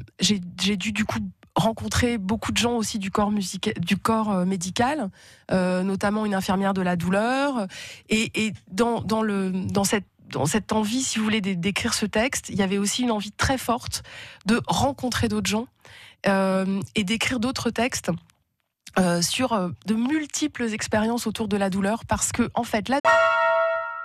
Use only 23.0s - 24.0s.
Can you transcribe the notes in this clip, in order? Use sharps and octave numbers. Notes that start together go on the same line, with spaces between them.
E5 A#5 C#6 E6 F6 A#6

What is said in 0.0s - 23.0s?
j'ai j'ai dû du coup rencontrer beaucoup de gens aussi du corps musical, du corps médical, euh, notamment une infirmière de la douleur. Et, et dans, dans, le, dans cette dans cette envie, si vous voulez, d'écrire ce texte, il y avait aussi une envie très forte de rencontrer d'autres gens euh, et d'écrire d'autres textes. Euh, sur euh, de multiples expériences autour de la douleur parce que en fait la